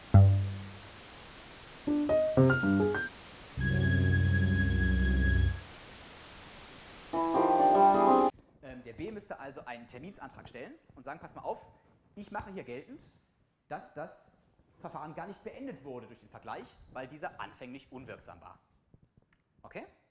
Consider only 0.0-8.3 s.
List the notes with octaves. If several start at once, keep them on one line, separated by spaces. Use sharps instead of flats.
G2
D4
D#5
C3
F6
G2
G#4
G6
C2 F#2 G#6
E3 E4
D#3 F3 G4
D4 D5
G3 E5
E3 B3 G4 G#4
C4 D4 G#4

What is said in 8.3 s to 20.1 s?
Ähm, der B müsste also einen Terminsantrag stellen und sagen, pass mal auf, ich mache hier geltend, dass das Verfahren gar nicht beendet wurde durch den Vergleich, weil dieser anfänglich unwirksam war. Okay?